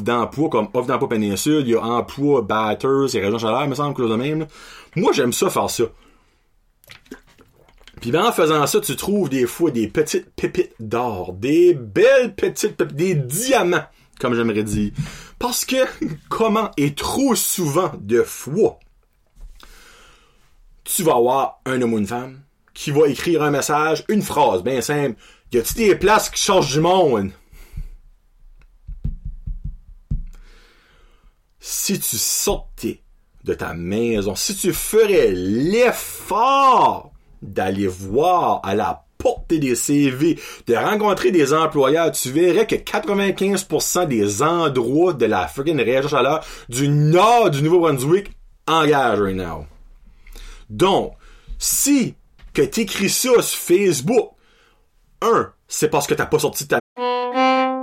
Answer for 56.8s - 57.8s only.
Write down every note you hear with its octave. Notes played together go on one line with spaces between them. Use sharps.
B3
C4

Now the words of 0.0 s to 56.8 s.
d'emploi comme Offre d'emploi péninsule, il y a Emploi, Batters et Région Chaleur, me semble que de même. Moi, j'aime ça faire ça. Puis ben, en faisant ça, tu trouves des fois des petites pépites d'or, des belles petites pépites, des diamants comme j'aimerais dire. Parce que, comment et trop souvent de fois, tu vas avoir un homme ou une femme qui va écrire un message, une phrase bien simple. Y a-tu des places qui changent du monde? Si tu sortais de ta maison, si tu ferais l'effort d'aller voir à la porter des CV, de rencontrer des employeurs, tu verrais que 95% des endroits de la freaking région chaleur du nord du Nouveau-Brunswick engagent right now. Donc, si que t'écris ça sur Facebook, un, c'est parce que t'as pas sorti de ta